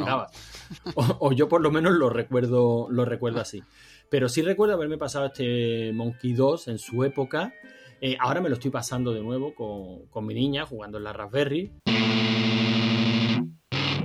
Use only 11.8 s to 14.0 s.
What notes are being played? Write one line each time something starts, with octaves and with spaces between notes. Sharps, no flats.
A#2 A3
G2 C#3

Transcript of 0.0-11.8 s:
atrancabas. O, o yo por lo menos lo recuerdo, lo recuerdo así. Pero sí recuerdo haberme pasado este Monkey 2 en su época. Eh, ahora me lo estoy pasando de nuevo con, con mi niña, jugando en la Raspberry.